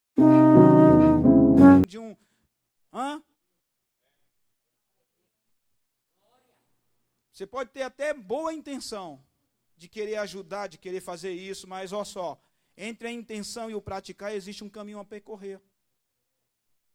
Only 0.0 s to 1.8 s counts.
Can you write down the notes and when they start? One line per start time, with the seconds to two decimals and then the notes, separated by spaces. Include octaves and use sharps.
0.18 C3 D#4
0.53 D#3 F#3 C#4
0.88 E2
1.23 C#3 G#3 C4 E4
1.58 F#2 C#4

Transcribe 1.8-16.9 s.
De um hã? Você pode ter até boa intenção de querer ajudar, de querer fazer isso, mas olha só, entre a intenção e o praticar existe um caminho a percorrer.